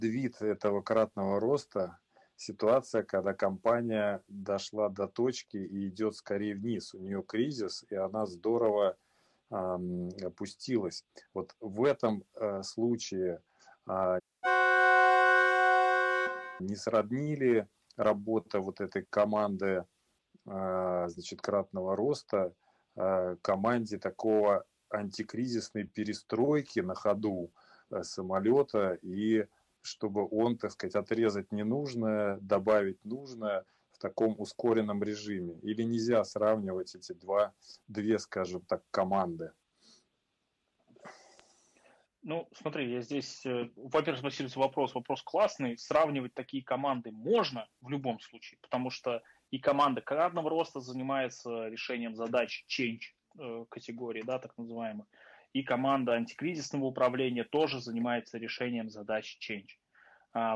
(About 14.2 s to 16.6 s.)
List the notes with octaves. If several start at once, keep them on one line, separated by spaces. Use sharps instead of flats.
F#4 C5 F#5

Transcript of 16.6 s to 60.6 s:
не сроднили работа вот этой команды значит, кратного роста команде такого антикризисной перестройки на ходу э, самолета и чтобы он, так сказать, отрезать ненужное, добавить нужное в таком ускоренном режиме? Или нельзя сравнивать эти два, две, скажем так, команды? Ну, смотри, я здесь, э, во-первых, спасибо за вопрос. Вопрос классный. Сравнивать такие команды можно в любом случае, потому что и команда кратного роста занимается решением задач change, Э, категории, да, так называемых. И команда антикризисного управления тоже занимается решением задач change. А,